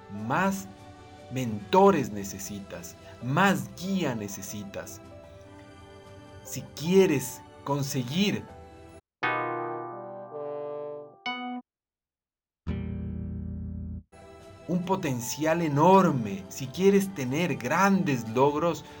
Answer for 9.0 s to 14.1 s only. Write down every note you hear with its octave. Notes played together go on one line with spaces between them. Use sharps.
B2 D#3 B3 D#4 F4 G4
G3
D3
B3 F#5
A1 E2 A#2 G3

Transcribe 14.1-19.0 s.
un potencial enorme. Si quieres tener grandes logros,